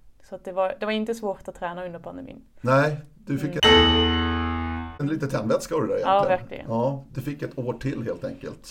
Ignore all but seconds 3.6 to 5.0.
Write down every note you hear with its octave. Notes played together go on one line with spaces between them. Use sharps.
E2 A4 A#6 F#7